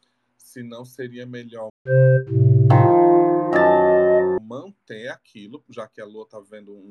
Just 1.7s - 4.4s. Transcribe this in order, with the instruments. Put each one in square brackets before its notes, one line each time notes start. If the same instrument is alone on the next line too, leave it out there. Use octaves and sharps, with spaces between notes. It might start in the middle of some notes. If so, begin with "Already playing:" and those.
[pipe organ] C3 C5
A2 C3
[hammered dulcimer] D#3 F3
[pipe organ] F4
[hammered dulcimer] F#2 A5 [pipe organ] D#5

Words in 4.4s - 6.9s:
manter aquilo, já que a Lua está vendo um